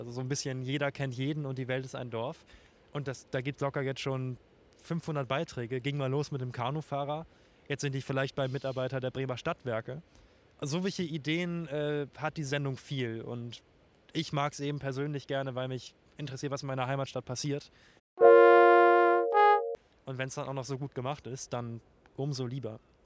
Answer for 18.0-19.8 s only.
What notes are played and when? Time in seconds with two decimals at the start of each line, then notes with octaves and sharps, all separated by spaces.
18.20 F4 A#4 C#5 F5
19.33 G#4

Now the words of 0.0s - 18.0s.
Also so ein bisschen jeder kennt jeden und die Welt ist ein Dorf. Und das, da gibt locker jetzt schon 500 Beiträge. Ging mal los mit dem Kanufahrer. Jetzt sind die vielleicht bei Mitarbeiter der Bremer Stadtwerke so welche Ideen äh, hat die Sendung viel. Und ich mag es eben persönlich gerne, weil mich interessiert, was in meiner Heimatstadt passiert.